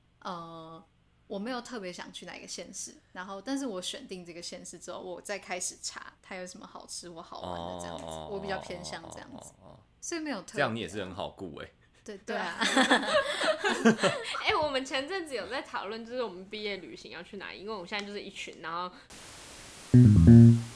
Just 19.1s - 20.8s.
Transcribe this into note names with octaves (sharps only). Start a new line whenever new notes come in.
B2
G#2
E2
A#2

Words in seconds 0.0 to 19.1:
呃，我没有特别想去哪个县市，然后但是我选定这个县市之后，我再开始查它有什么好吃或好玩的这样子。Oh, 我比较偏向这样子。Oh, oh, oh. 所以没有特别，这样你也是很好顾哎。对对啊。哎、欸，我们前阵子有在讨论，就是我们毕业旅行要去哪里？因为我们现在就是一群，然后